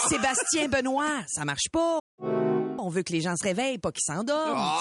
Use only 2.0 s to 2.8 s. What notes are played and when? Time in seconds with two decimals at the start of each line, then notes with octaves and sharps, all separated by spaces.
2.21 C3 D#3 A3 C4 F#4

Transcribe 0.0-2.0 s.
Sébastien Benoît, ça marche pas.